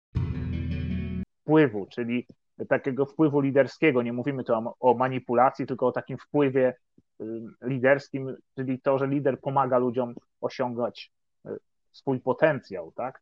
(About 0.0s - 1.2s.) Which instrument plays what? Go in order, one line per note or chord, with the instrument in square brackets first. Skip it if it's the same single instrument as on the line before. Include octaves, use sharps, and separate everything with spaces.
[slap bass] E2 B2 D3
D3 F#3
E3 G3
D3 F#3
F#3 A3